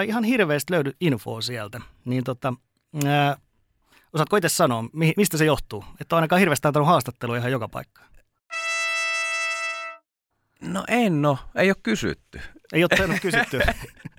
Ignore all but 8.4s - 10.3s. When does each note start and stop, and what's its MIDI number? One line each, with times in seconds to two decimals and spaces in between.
8.53 9.93 63
8.53 9.93 76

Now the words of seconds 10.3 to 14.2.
No en no, ei ole kysytty. Ei ole kysytty.